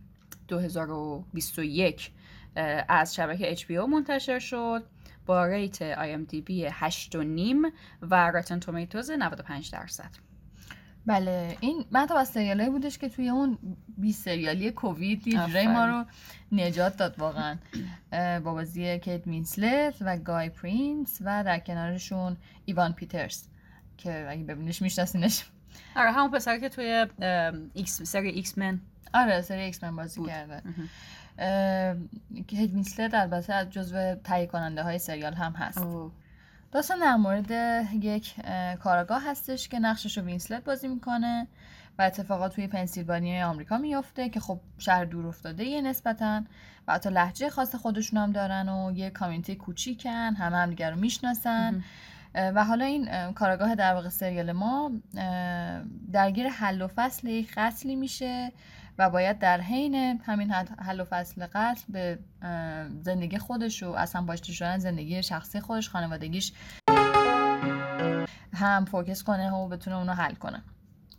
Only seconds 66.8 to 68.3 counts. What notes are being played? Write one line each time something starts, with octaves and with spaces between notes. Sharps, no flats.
C#3 A4
G#4
G#4
B3
C#3
E3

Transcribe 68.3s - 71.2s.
هم فوکس کنه و بتونه اونو حل کنه.